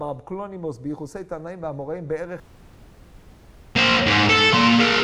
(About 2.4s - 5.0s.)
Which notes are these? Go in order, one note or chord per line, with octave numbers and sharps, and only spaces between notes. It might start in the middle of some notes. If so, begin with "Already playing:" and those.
A#3 C5
G#2
A4
A#3 C6
G#4 A#4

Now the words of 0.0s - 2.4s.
ברב קלונימוס, בייחוסי תנאים והאמוראים בערך